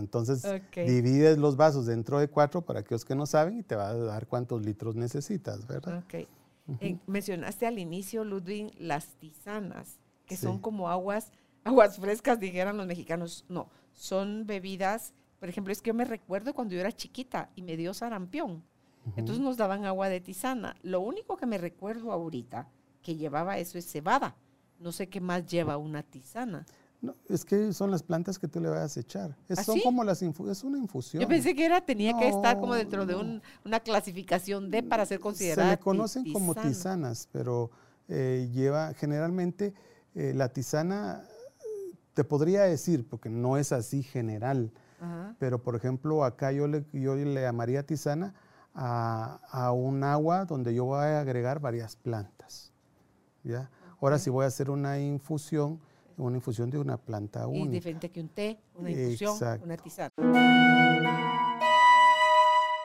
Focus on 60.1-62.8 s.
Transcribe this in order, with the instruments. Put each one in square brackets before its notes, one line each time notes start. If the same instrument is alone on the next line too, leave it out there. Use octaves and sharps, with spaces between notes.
[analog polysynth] D#3 E3 B3
[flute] F#5
[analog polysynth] A#3 [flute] B5
[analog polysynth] D#5 [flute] B5